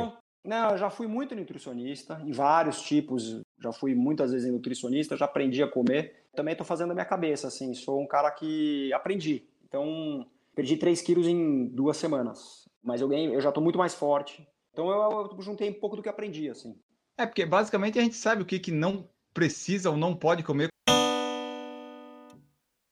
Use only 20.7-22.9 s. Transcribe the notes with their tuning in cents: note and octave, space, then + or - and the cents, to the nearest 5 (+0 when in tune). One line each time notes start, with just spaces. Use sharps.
B3 +0 D4 +10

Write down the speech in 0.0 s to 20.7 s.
Não, não, eu já fui muito nutricionista, em vários tipos. Já fui muitas vezes nutricionista, já aprendi a comer. Também estou fazendo a minha cabeça, assim. Sou um cara que aprendi. Então, perdi 3 quilos em duas semanas. Mas eu, ganhei, eu já estou muito mais forte. Então, eu, eu, juntei um pouco do que aprendi, assim. É, porque basicamente a gente sabe o que, que não precisa ou não pode comer